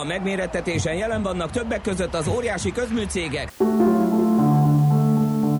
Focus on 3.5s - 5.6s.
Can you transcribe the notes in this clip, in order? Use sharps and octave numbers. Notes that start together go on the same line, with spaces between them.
A3 F#4
F4
F#3
E4
A3
F4
D3
D3
A3
A3
D3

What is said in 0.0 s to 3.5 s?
megmérettetésen jelen vannak többek között az óriási közműcégek,